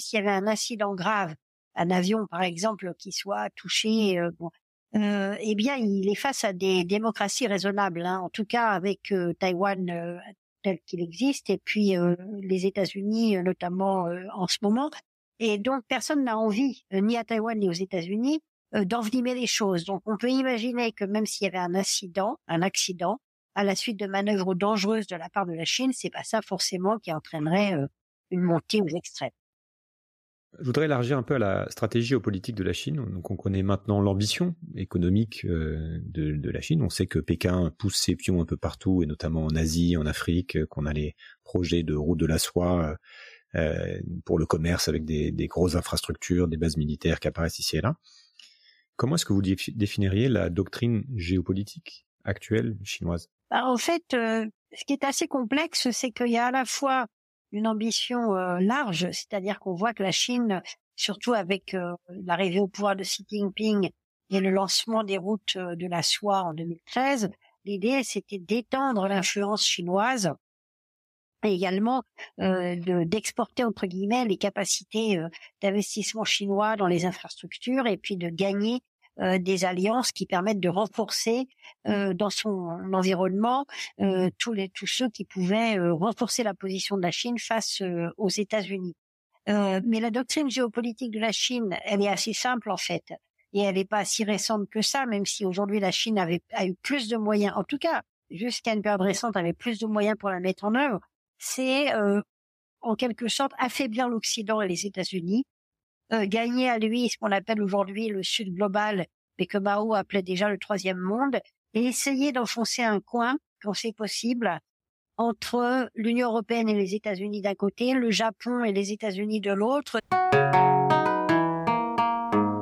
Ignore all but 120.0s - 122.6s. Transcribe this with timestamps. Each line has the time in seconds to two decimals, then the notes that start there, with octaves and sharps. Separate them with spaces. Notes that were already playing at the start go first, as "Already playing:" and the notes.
120.12 F#4
120.32 C#3
120.53 F#3
120.90 D#4
121.06 B4
121.29 E3
121.67 A#3
121.98 A#3
122.32 G#2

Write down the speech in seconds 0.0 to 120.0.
s'il y avait un incident grave, un avion par exemple qui soit touché, bon, eh bien il est face à des démocraties raisonnables. Hein. En tout cas, avec Taïwan tel qu'il existe, et puis euh, les États-Unis euh, notamment euh, en ce moment. Et donc personne n'a envie, ni à Taïwan ni aux États-Unis, d'envenimer les choses. Donc on peut imaginer que même s'il y avait un incident, un accident, à la suite de manœuvres dangereuses de la part de la Chine, c'est pas ça forcément qui entraînerait une montée aux extrêmes. Je voudrais élargir un peu à la stratégie géopolitique de la Chine. Donc on connaît maintenant l'ambition économique euh, de, de, la Chine. On sait que Pékin pousse ses pions un peu partout, et notamment en Asie, en Afrique, qu'on a les projets de route de la soie euh, pour le commerce avec des, des, grosses infrastructures, des bases militaires qui apparaissent ici et là. Comment est-ce que vous définiriez la doctrine géopolitique actuelle chinoise? Bah, En fait, euh, ce qui est assez complexe, c'est qu'il y a à la fois une ambition euh, large, c'est-à-dire qu'on voit que la Chine, surtout avec euh, l'arrivée au pouvoir de Xi Jinping et le lancement des routes euh, de la soie en 2013, l'idée c'était d'étendre l'influence chinoise et également d'exporter entre guillemets les capacités d'investissement chinois dans les infrastructures et puis de gagner euh, des alliances qui permettent de renforcer euh, dans son environnement euh, tous tous ceux qui pouvaient renforcer la position de la Chine face aux États-Unis. mais la doctrine géopolitique de la Chine, elle est assez simple en fait, et elle n'est pas si récente que ça, même si aujourd'hui la Chine avait a eu plus de moyens, en tout cas jusqu'à une période récente, avait plus de moyens pour la mettre en œuvre. C'est en quelque sorte affaiblir l'Occident et les États-Unis euh, gagner à lui ce qu'on appelle aujourd'hui le Sud global, mais que Mao appelait déjà le troisième monde, et essayer d'enfoncer un coin, quand c'est possible, entre l'Union européenne et les États-Unis d'un côté, le Japon et les États-Unis de l'autre,